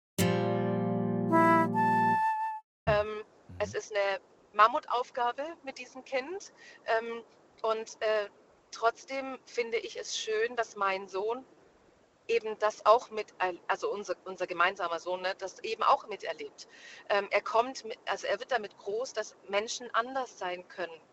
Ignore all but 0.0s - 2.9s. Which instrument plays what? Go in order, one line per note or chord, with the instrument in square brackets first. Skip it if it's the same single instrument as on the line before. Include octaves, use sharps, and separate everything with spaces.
[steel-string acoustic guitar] A#2 F3 G3
[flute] E4
A5